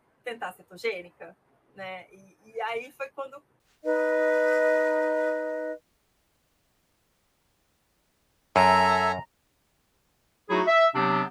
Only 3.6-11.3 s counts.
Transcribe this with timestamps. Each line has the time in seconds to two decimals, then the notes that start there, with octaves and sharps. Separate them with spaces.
3.84 D#4 B4 D#5
8.56 F#2 A4 E5 G#5 A#5
10.50 F#3 A3 D#4 E4 F#4 G#4
10.67 E5
10.95 C3 F#3 B3 C4 D4 G4